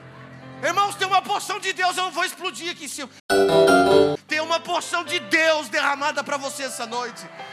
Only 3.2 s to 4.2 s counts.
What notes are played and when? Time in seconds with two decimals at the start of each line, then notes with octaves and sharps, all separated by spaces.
3.30 G2 E5 F#5
3.49 E3 G3
3.67 F#2 F5 G5
3.86 D3 G3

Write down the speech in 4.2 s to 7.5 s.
Tem uma porção de Deus derramada para você essa noite.